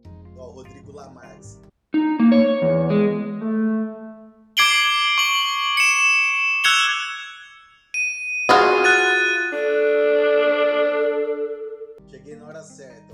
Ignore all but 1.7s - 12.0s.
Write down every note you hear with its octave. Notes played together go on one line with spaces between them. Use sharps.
D#4
A#3
C#5
E2
G#3
A3
D6 G#6 C7 D7 F#7 G7
C#6 F#7
C#7 E7
E6 F#6 G#6 C#7 F7 G7
D#7
F4 F#4 G#4
F#6 A6 D#7
D4 A4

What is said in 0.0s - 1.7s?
Ó, Rodrigo Lamarques.